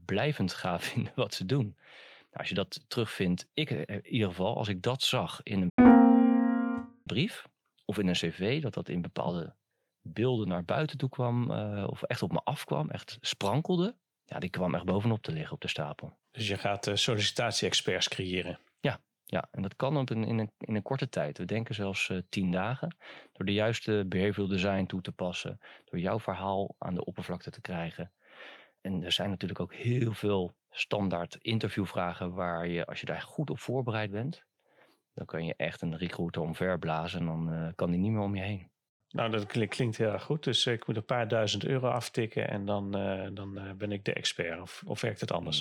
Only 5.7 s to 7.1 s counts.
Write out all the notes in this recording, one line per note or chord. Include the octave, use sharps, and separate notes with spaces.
B3
A#3 C4